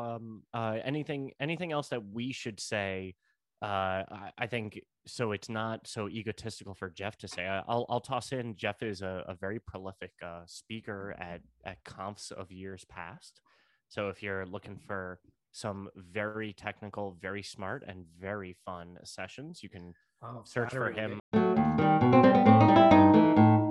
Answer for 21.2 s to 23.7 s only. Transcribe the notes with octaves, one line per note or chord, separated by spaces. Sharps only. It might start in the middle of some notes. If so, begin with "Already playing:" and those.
F#3 A3
D#2
D#3 G3
B2
C4
G3 C4
B3
A2 C4
D#4
G3
E4
G2 D#4
E3 A3
A2